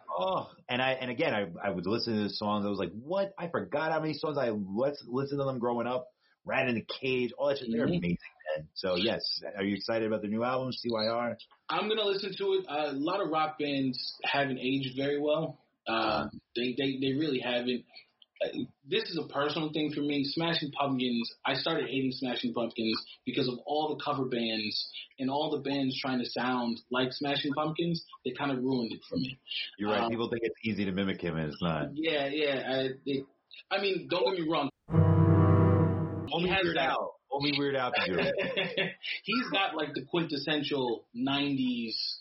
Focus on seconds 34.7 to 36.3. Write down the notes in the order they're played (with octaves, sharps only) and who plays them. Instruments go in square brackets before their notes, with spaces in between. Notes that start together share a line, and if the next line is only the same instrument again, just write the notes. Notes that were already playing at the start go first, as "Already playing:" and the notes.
[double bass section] G2 B2 D#3 E3